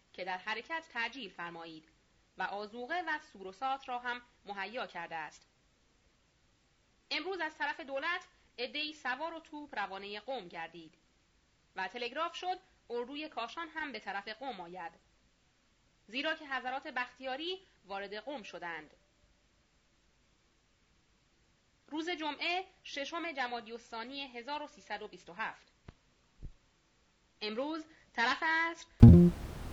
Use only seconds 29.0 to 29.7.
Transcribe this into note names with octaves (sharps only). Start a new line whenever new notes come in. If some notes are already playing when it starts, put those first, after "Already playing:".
A#2
F2
F3